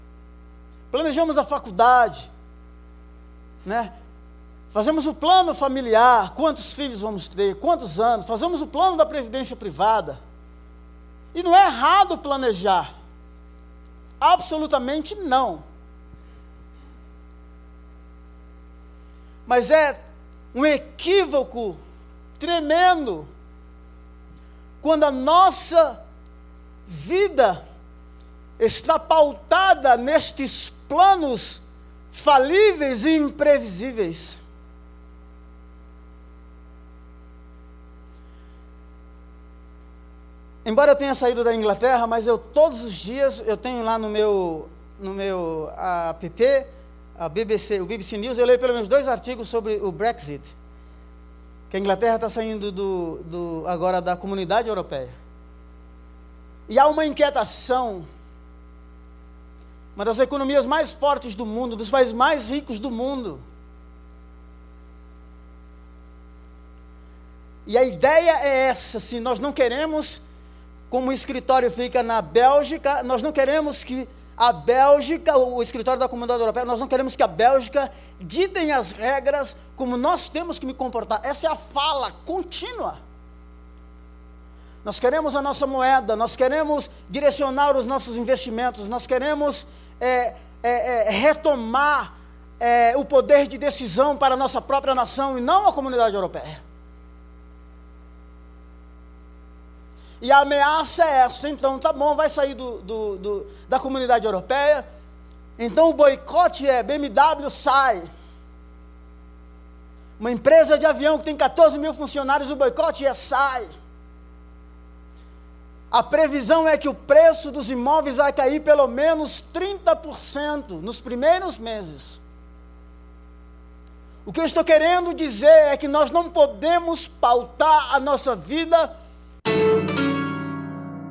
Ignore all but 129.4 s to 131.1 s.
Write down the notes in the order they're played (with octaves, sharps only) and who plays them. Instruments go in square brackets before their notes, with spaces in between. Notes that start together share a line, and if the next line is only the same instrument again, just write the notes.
[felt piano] G2 D#3 F#3 B3 E4 [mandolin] A3 A4
[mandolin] D5
C#4 C#5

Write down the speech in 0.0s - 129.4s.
Planejamos a faculdade, né? Fazemos o plano familiar, quantos filhos vamos ter, quantos anos, fazemos o plano da previdência privada. E não é errado planejar. Absolutamente não. Mas é um equívoco tremendo quando a nossa vida está pautada nestes planos falíveis e imprevisíveis. Embora eu tenha saído da Inglaterra, mas eu todos os dias eu tenho lá no meu no meu app, a BBC, o BBC News, eu leio pelo menos dois artigos sobre o Brexit. Que a Inglaterra está saindo do, do, agora da comunidade europeia. E há uma inquietação. Uma das economias mais fortes do mundo, dos países mais ricos do mundo. E a ideia é essa: se nós não queremos como o escritório fica na Bélgica, nós não queremos que a Bélgica, o escritório da Comunidade Europeia, nós não queremos que a Bélgica ditem as regras como nós temos que me comportar. Essa é a fala contínua. Nós queremos a nossa moeda, nós queremos direcionar os nossos investimentos, nós queremos é, é, é, retomar é, o poder de decisão para a nossa própria nação e não a comunidade europeia. E a ameaça é essa, então tá bom, vai sair do, do, do, da comunidade europeia. Então o boicote é BMW sai. Uma empresa de avião que tem 14 mil funcionários, o boicote é sai. A previsão é que o preço dos imóveis vai cair pelo menos 30% nos primeiros meses. O que eu estou querendo dizer é que nós não podemos pautar a nossa vida